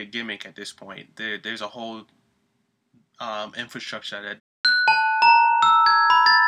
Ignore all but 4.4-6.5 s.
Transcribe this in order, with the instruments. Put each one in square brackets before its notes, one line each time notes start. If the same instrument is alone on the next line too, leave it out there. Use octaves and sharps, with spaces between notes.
[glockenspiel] F#6
A5
A#5
E6
G#6
B5
A6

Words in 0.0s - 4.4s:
a gimmick at this point. There, there's a whole um, infrastructure that